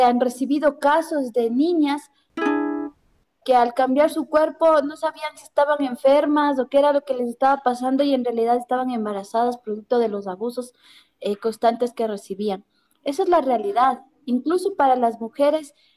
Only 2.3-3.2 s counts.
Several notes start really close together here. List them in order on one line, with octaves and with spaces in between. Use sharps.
E4 G#4 D4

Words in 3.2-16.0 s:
que al cambiar su cuerpo no sabían si estaban enfermas o qué era lo que les estaba pasando y en realidad estaban embarazadas producto de los abusos eh, constantes que recibían. Esa es la realidad, incluso para las mujeres